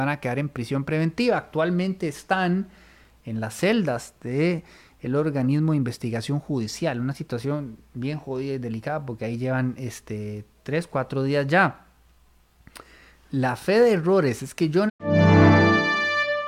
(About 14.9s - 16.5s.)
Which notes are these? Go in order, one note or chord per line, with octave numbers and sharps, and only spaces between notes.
G2 E3 A3 D4 D5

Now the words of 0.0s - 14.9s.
van a quedar en prisión preventiva. Actualmente están en las celdas de el organismo de investigación judicial, una situación bien jodida y delicada porque ahí llevan este tres, cuatro días ya. La fe de errores es que yo en